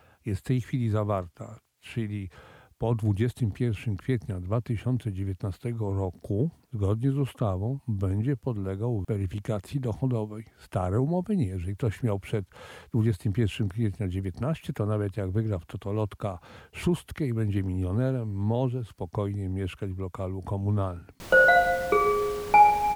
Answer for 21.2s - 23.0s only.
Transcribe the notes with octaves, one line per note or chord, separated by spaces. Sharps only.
C5
F5
G#4
G#5